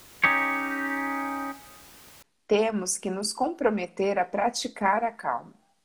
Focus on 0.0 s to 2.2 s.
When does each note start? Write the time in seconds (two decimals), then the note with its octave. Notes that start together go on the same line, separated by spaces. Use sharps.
0.24 C#4 D#4 G4 C#5